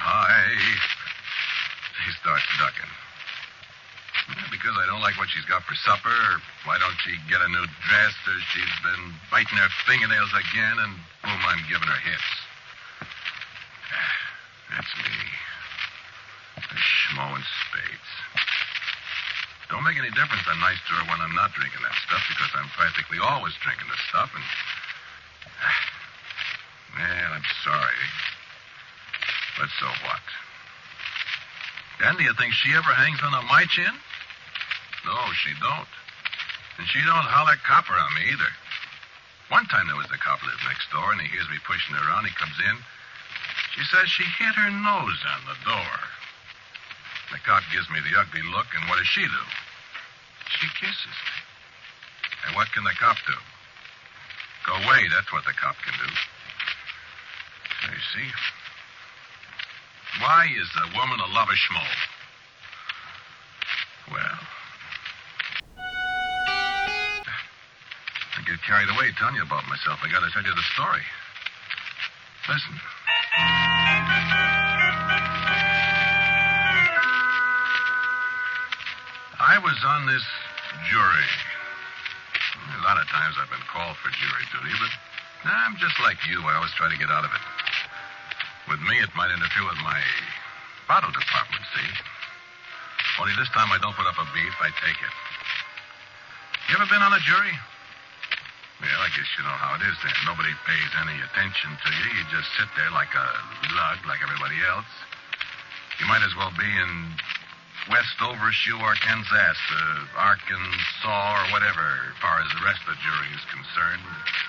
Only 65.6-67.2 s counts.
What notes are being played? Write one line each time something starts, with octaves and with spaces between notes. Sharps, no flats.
F#5
G4
G#4